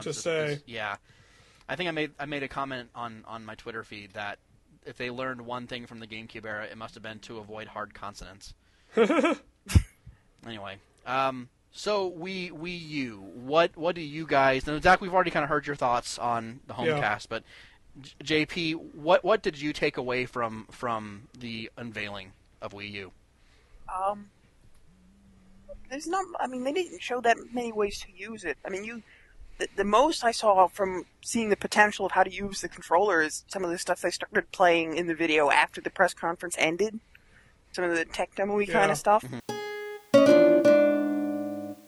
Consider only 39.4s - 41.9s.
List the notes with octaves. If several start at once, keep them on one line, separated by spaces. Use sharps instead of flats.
G#4
C#4 D#5
E2 G#2 F3 D4
G#2 D4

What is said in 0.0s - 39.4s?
to is- say. is- yeah, I think I made I made a comment on on my Twitter feed that if they learned one thing from the GameCube era, it must have been to avoid hard consonants. anyway, um, so we Wii U. What what do you guys? Now, Zach, we've already kind of heard your thoughts on the Yeah. Homecast, but J- JP, what what did you take away from from the unveiling of Wii U? Um, there's not. I mean, they didn't show that many ways to use it. I mean, you. The, the most I saw from seeing the potential of how to use the controller is some of the stuff they started playing in the video after the press conference ended. Some of the tech demo-y kind of stuff, Mhm.